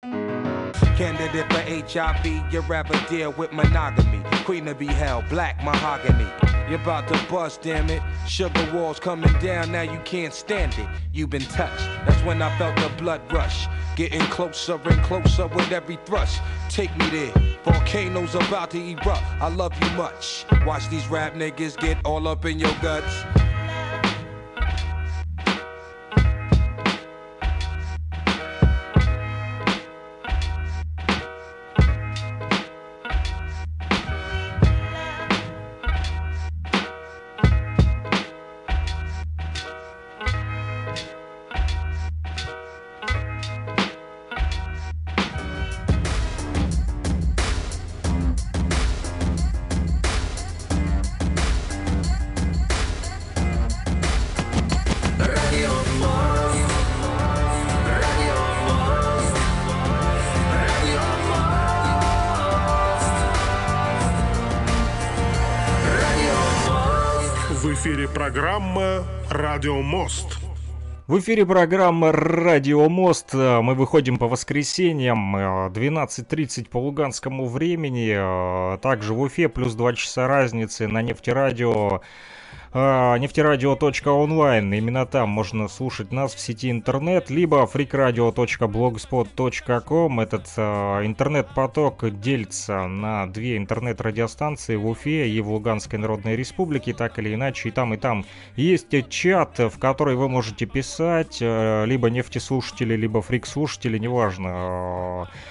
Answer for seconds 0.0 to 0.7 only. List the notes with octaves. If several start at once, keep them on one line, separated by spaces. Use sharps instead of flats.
B3
G#2 G#3
B2 B3
F#2 F#3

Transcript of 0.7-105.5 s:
candidate for HIV. You rather deal with monogamy. Queen to be held, black mahogany. You're about to bust, damn it. Sugar walls coming down, now you can't stand it. You've been touched, that's when I felt the blood rush. Getting closer and closer with every thrust. Take me there. Volcanoes about to erupt. I love you much. Watch these rap niggas get all up in your guts. «Радио Мост». В эфире программа «Радио Мост». Мы выходим по воскресеньям 12.30 по луганскому времени. Также в Уфе плюс 2 часа разницы на нефтерадио нефтерадио.онлайн. Именно там можно слушать нас в сети интернет, либо freakradio.blogspot.com. Этот а, интернет-поток делится на две интернет-радиостанции в Уфе и в Луганской Народной Республике, так или иначе. И там, и там есть чат, в который вы можете писать, а, либо нефтеслушатели, либо фрик-слушатели, неважно